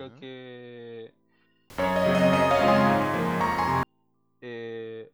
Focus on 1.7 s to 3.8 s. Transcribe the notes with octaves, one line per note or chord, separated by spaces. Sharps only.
F#2 C#5
D#5
C#3 F#3 C4
D#5
F#2 D#5
C#5 F5
C#3 G#3 C4 F4
G#5 C6
G#2
F3 A#3
F2 A#5 C#6
G#5 C6
C3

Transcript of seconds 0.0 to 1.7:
creo que,